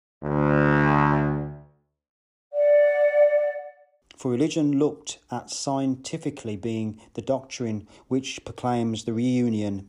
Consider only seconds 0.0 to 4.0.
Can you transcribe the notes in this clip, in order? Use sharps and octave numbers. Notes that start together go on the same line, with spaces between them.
D2
D5 F#5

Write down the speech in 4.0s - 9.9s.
For religion looked at scientifically being the doctrine which proclaims the reunion